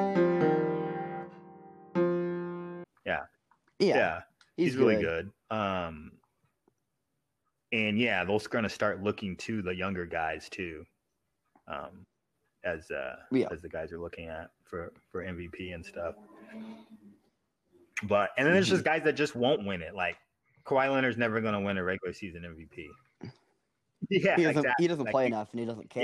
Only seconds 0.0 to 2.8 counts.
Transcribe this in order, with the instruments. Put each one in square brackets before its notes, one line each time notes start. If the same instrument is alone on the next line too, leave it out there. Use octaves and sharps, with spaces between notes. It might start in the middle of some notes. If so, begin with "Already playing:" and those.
Already playing: [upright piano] G3
F3
D#3
F3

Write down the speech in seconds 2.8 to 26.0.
Yeah, Yeah, yeah, he's, really good. Um, and yeah, those are going to start looking to the younger guys too, um, as uh, Yeah. as the guys are looking at for for MVP and stuff. But and then there's just guys that just won't win it. Like Kawhi Leonard's never going to win a regular season MVP. Yeah, He doesn't. exactly. He doesn't Like, play enough, and he doesn't care.